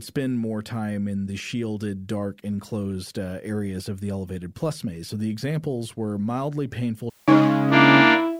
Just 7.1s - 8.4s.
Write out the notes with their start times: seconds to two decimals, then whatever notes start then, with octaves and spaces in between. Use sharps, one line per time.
7.28 C#3 G#3 D#4
7.71 A#3 D4 E4